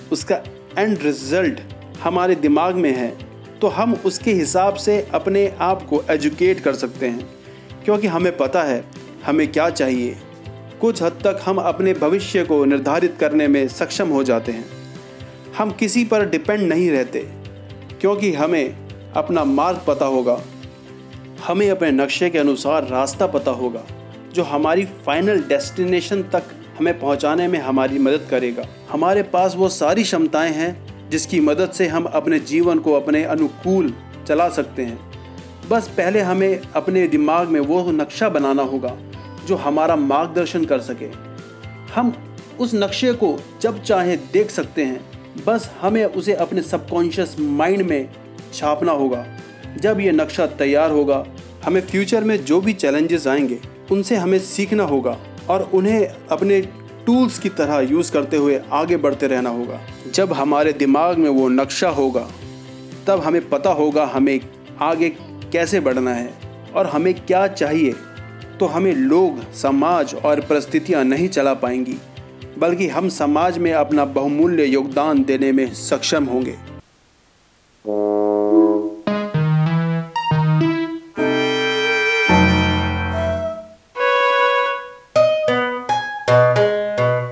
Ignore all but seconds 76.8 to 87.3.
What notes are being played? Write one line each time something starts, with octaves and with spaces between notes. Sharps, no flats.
G#2
E4
G#3
D#3
E3
A#5
D#3
E4
C3 G3 D#4 A4 G5
F1 F#3 D#4 A5
E5
B4 C#5
D#5
B3
G#5
B2
G#3
B2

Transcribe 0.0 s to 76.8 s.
उसका एंड रिज़ल्ट हमारे दिमाग में है तो हम उसके हिसाब से अपने आप को एजुकेट कर सकते हैं। क्योंकि हमें पता है, हमें क्या चाहिए। कुछ हद तक हम अपने भविष्य को निर्धारित करने में सक्षम हो जाते हैं। हम किसी पर डिपेंड नहीं रहते, क्योंकि हमें अपना मार्ग पता होगा। हमें अपने नक्शे के अनुसार रास्ता पता होगा, जो हमारी फाइनल डेस्टिनेशन तक हमें पहुँचाने में हमारी मदद करेगा। हमारे पास वो सारी क्षमताएँ हैं, जिसकी मदद से हम अपने जीवन को अपने अनुकूल चला सकते हैं। बस पहले हमें अपने दिमाग में वो नक्शा बनाना होगा, जो हमारा मार्गदर्शन कर सके। हम उस नक्शे को जब चाहे देख सकते हैं, बस हमें उसे अपने सबकॉन्शियस माइंड में छापना होगा। जब ये नक्शा तैयार होगा, हमें फ्यूचर में जो भी चैलेंजेस आएँगे, उनसे हमें सीखना होगा और उन्हें अपने टूल्स की तरह यूज़ करते हुए आगे बढ़ते रहना होगा। जब हमारे दिमाग में वो नक्शा होगा, तब हमें पता होगा हमें आगे कैसे बढ़ना है और हमें क्या चाहिए तो हमें लोग, समाज और परिस्थितियाँ नहीं चला पाएँगी, बल्कि हम समाज में अपना बहुमूल्य योगदान देने में सक्षम होंगे।